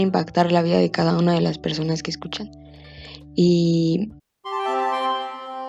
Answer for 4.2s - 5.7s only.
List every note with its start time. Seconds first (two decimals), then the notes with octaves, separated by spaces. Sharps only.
4.45 G4 C6
4.52 A5
4.59 G5
4.65 C4 E5 A5
4.81 A5
4.91 C4 G5 C6
5.14 C4
5.38 C4